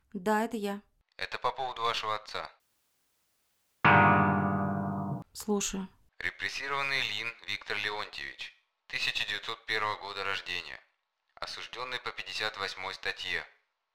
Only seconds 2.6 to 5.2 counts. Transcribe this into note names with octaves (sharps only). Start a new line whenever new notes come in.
G2 A#2 D3 D#3 G3 G#3